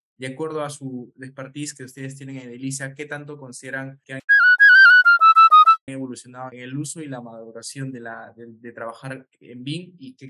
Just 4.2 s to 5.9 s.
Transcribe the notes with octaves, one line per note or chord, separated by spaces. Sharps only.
G#6
F6
F#6
G#6
F#6
G6
F6
F#6
F6
E6
E6
D#6
E6